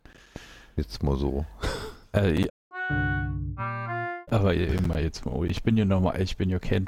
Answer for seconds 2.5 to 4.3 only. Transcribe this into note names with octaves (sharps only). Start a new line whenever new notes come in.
F#4
C2 G2 D3
A#2 G3
F4